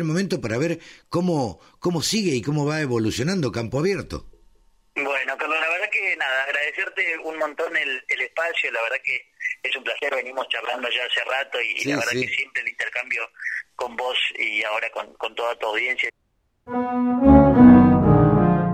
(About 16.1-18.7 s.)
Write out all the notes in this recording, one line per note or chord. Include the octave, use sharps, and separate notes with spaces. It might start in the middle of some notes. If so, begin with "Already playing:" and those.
B3
D2 C#4
F#1 D#3 B3
A#1 D3 D#3 G#3
F3